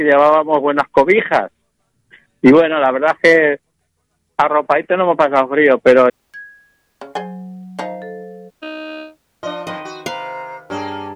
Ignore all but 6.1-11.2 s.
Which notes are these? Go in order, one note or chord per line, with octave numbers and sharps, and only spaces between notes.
G#6
C#3
F#3 G#4 C5 G#5
D#3 F3 D#4 C5 F5
A4
D#4
F3 D4 D#5
F2 D#3 F3 B4 C5 D#5
F#4
C3 B4 C5 F5 A#5
G2 A#3 C#4 G#4 G5 A5 A#5